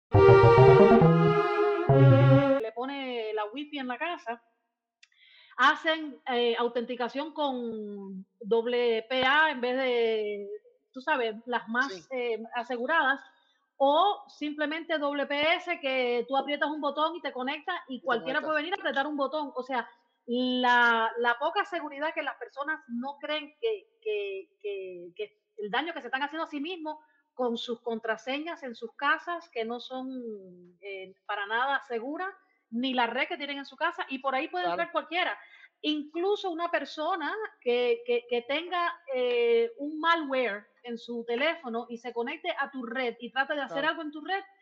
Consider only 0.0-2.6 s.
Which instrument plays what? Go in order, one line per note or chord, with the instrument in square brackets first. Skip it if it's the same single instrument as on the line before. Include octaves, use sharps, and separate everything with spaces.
[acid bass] G#2 [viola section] G4 A#4
[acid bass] A#2
A#2
C3
C#3
G#3
A#3
[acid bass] E3 [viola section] F4 G#4
[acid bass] C#3 [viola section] C#4
[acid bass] C3
A#2
C3